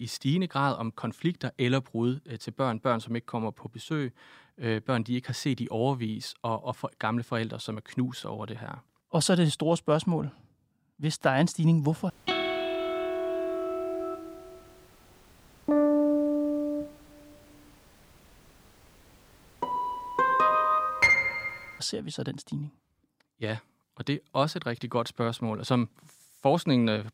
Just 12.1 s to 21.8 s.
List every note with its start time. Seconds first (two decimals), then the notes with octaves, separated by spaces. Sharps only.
12.28 E4 F#4
15.68 D4 D5
19.62 B5
20.19 C5
20.40 D#5
21.02 C7